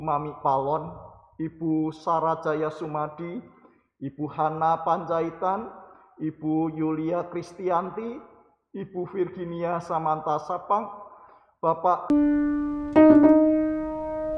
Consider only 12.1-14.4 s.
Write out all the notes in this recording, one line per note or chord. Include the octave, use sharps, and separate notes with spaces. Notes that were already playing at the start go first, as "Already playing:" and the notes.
Already playing: D4
D#4
D4
D#4